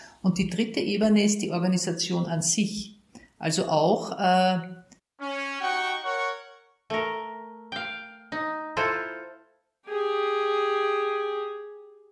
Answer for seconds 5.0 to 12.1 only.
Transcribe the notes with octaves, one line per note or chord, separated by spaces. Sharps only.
C#4
D#4 F#4 G4 F#5 G5 C#6
A#4 C#5 F#5 C#6
A3 A#4
F5 G5
D#4
E4 F4 A4 C5
G4 G#4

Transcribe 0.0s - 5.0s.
Und die dritte Ebene ist die Organisation an sich. Also auch äh,